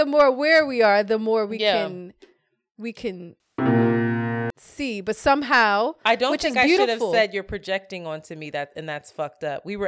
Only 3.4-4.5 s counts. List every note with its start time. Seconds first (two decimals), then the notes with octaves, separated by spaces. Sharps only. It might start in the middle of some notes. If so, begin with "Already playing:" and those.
3.58 C3
3.66 A#2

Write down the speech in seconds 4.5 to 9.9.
see, but somehow I don't which think I should have said you're projecting onto me that and that's fucked up. We were